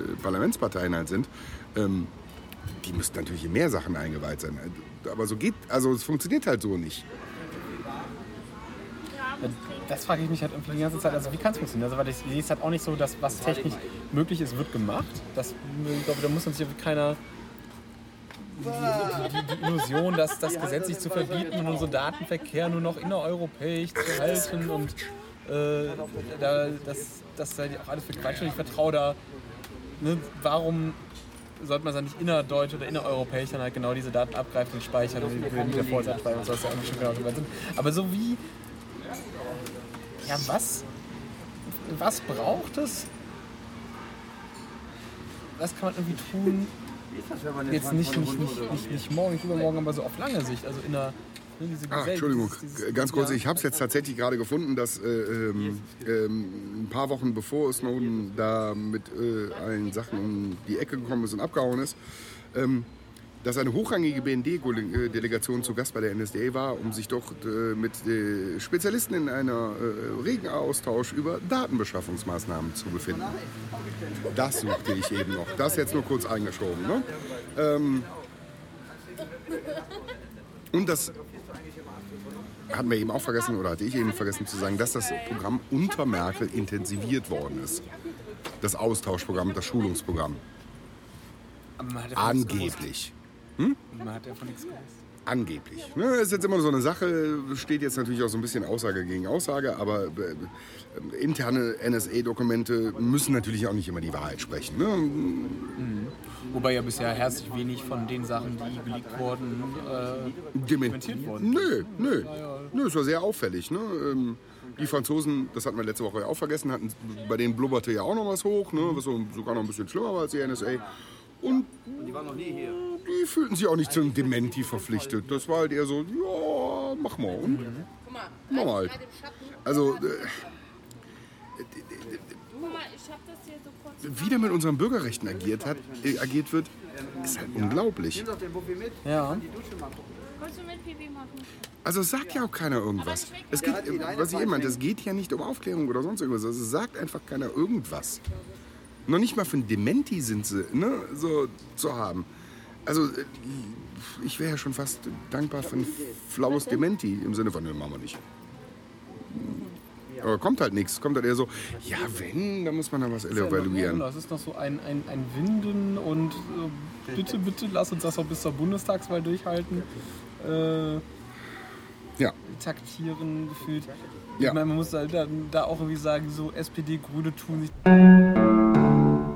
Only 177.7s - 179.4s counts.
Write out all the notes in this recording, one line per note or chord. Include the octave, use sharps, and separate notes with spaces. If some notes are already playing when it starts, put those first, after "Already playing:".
F#3
A2
D2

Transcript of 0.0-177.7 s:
Parlamentsparteien halt sind, ähm, die müssten natürlich in mehr Sachen eingeweiht sein. Aber so geht, also es funktioniert halt so nicht. Das frage ich mich halt irgendwie die ganze Zeit. Also wie kann es funktionieren? Also weil ich sehe es halt auch nicht so, dass was technisch möglich ist, wird gemacht. Das, ich glaube, da muss uns ja keiner die, die, die Illusion, dass das gesetzlich zu verbieten und unseren Datenverkehr nur noch innereuropäisch zu halten und äh, da, das, das sei auch alles für Quatsch und ich vertraue da. Ne, warum sollte man dann nicht innerdeutsch oder innereuropäisch dann halt genau diese Daten abgreifen und speichern und die mit der Vorsatzspeicherung und so, was ja irgendwie schon genau weit sind. Aber so wie ja, was, was braucht es? Was kann man irgendwie tun? Jetzt nicht, nicht, nicht, nicht morgen, nicht übermorgen, aber so auf lange Sicht. Also in der. Diese Ah, Entschuldigung, dieses- ganz kurz, ich habe es jetzt tatsächlich gerade gefunden, dass äh, ähm, ähm, ein paar Wochen bevor Snowden da mit äh, allen Sachen um die Ecke gekommen ist und abgehauen ist, ähm, dass eine hochrangige BND-Delegation zu Gast bei der NSDA war, um sich doch äh, mit äh, Spezialisten in einer äh, regen Austausch über Datenbeschaffungsmaßnahmen zu befinden. Das suchte ich eben noch. Das jetzt nur kurz eingeschoben. Ne? Ähm, und das hatten wir eben auch vergessen, oder hatte ich eben vergessen zu sagen, dass das Programm unter Merkel intensiviert worden ist. Das Austauschprogramm, das Schulungsprogramm. Angeblich. Man hat ja von nichts gewusst. Angeblich. Ne, ist jetzt immer so eine Sache, steht jetzt natürlich auch so ein bisschen Aussage gegen Aussage, aber äh, interne NSA-Dokumente müssen natürlich auch nicht immer die Wahrheit sprechen. Ne? Wobei ja bisher herzlich wenig von den Sachen, die geleakt wurden, äh, Dementiert worden. Nö, nö. Nö, es war sehr auffällig. Ne? Ähm, die Franzosen, das hatten wir letzte Woche ja auch vergessen, hatten, bei denen blubberte ja auch noch was hoch, ne? was so, sogar noch ein bisschen schlimmer war als die NSA. Und Die waren noch nie hier. die fühlten sich auch nicht zum Dementi verpflichtet. Das war halt eher so, ja, mach mal. Und Guck mal, Mach mal. Schatten. also, äh, Guck mal, ich hab das hier so kurz. wie da mit unseren Bürgerrechten agiert, hat, äh, agiert wird, ist halt unglaublich. Nimm doch den Buffy mit. Ja. Die Dusche mal gucken. Kannst du mit Pipi machen? Also es sagt ja auch keiner irgendwas. Es geht, was ich eben meinte, es geht ja nicht um Aufklärung oder sonst irgendwas. Also es sagt einfach keiner irgendwas. Noch nicht mal für ein Dementi sind sie ne, so zu haben. Also äh, ich wäre ja schon fast dankbar für ein flaues Dementi im Sinne von, ne, machen wir nicht. Aber kommt halt nichts. Kommt halt eher so, ja wenn, dann muss man da was evaluieren. genau, es ist noch so ein, ein, ein Winden und äh, bitte, bitte lass uns das auch bis zur Bundestagswahl durchhalten. Äh, Ja, taktieren gefühlt. Ja. Ich meine, man muss da, da, da auch irgendwie sagen, so SPD, Grüne tun sich